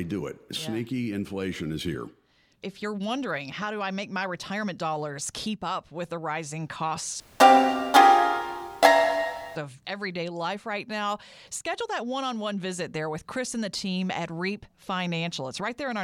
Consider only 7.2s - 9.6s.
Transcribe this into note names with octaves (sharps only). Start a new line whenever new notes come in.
B2 C4 G4 F5
F4 G4 G#4 A#4
E5 F5 G#5 A#5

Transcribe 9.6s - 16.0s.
of everyday life right now? Schedule that one on one visit there with Chris and the team at REAP Financial. It's right there in our